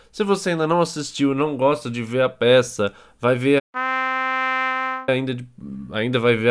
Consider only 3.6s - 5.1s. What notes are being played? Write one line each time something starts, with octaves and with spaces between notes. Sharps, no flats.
C4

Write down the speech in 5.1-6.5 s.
ainda, de- ainda vai ver